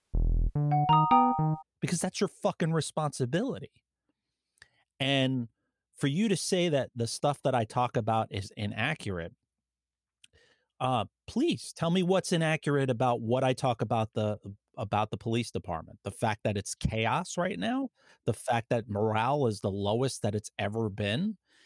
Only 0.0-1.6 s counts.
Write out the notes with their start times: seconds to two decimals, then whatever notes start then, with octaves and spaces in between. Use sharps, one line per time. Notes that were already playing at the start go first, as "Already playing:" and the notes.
0.14 E1
0.55 D3
0.71 F#5
0.89 D#3 A#5 D#6
1.11 B3 G5 A#5 D#6
1.39 D#3